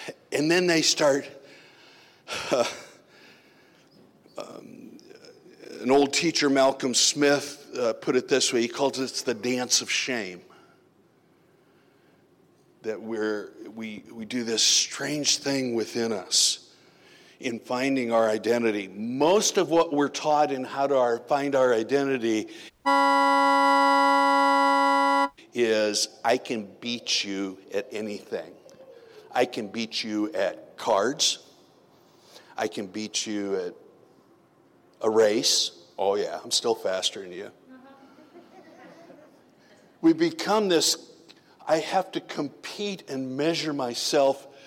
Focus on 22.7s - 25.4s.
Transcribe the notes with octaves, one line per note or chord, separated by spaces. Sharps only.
C#4 B5